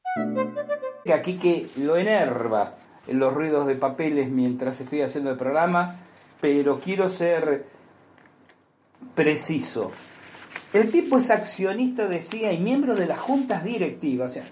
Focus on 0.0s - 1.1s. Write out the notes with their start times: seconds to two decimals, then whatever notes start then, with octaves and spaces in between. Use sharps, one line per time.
0.05 F#5
0.16 B2 A3 D4 E5
0.35 C5
0.55 D5
0.68 D5
0.82 C5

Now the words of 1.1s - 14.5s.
que aquí que lo enerva en los ruidos de papeles mientras estoy haciendo el programa, pero quiero ser preciso. El tipo es accionista, decía, y miembro de las juntas directivas, o sea,